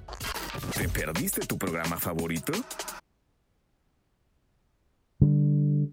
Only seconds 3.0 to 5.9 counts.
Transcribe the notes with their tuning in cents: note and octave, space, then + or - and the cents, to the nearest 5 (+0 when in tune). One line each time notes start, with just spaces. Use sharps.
D3 +0 G3 +5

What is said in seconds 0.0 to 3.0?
¿Te perdiste tu programa favorito?